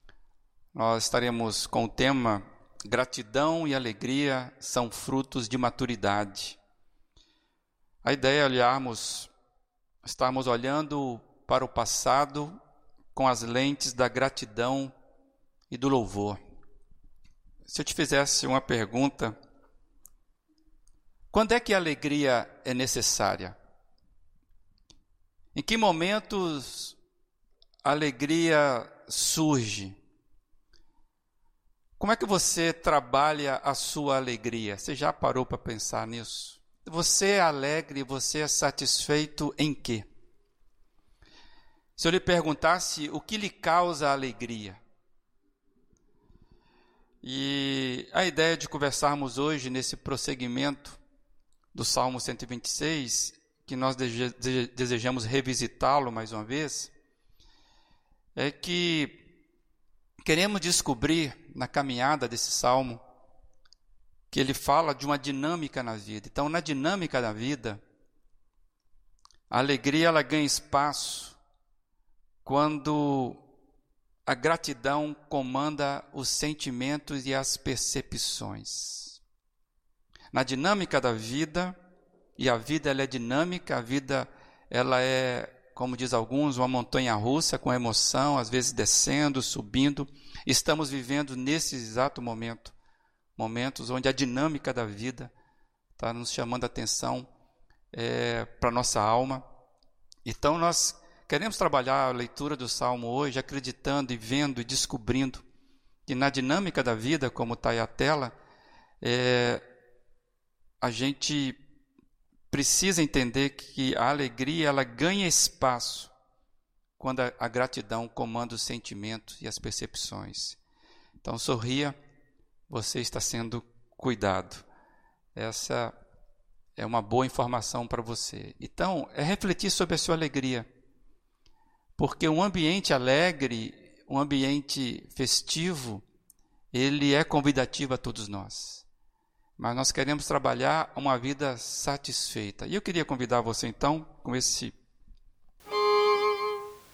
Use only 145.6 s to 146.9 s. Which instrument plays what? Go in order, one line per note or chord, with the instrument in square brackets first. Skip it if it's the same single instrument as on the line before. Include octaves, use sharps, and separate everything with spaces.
[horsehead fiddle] G#4 [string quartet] C6 D6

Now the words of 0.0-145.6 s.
nós estaremos com o tema Gratidão e alegria são frutos de maturidade. A ideia é olharmos, estarmos olhando para o passado com as lentes da gratidão e do louvor. Se eu te fizesse uma pergunta, quando é que a alegria é necessária? Em que momentos a alegria surge? Como é que você trabalha a sua alegria? Você já parou para pensar nisso? Você é alegre, você é satisfeito em quê? Se eu lhe perguntasse o que lhe causa alegria? E a ideia de conversarmos hoje nesse prosseguimento do Salmo 126, que nós desejamos revisitá-lo mais uma vez, é que queremos descobrir na caminhada desse salmo que ele fala de uma dinâmica na vida. Então, na dinâmica da vida, a alegria ela ganha espaço quando a gratidão comanda os sentimentos e as percepções. Na dinâmica da vida, e a vida ela é dinâmica, a vida ela é como diz alguns, uma montanha russa com emoção, às vezes descendo, subindo. Estamos vivendo nesse exato momento, momentos onde a dinâmica da vida está nos chamando a atenção é, para nossa alma. Então nós queremos trabalhar a leitura do Salmo hoje, acreditando e vendo e descobrindo que na dinâmica da vida, como está aí a tela, é, a gente precisa entender que a alegria ela ganha espaço quando a, a gratidão comanda os sentimentos e as percepções. Então sorria, você está sendo cuidado. Essa é uma boa informação para você. Então, é refletir sobre a sua alegria. Porque um ambiente alegre, um ambiente festivo, ele é convidativo a todos nós mas nós queremos trabalhar uma vida satisfeita. E eu queria convidar você então, com esse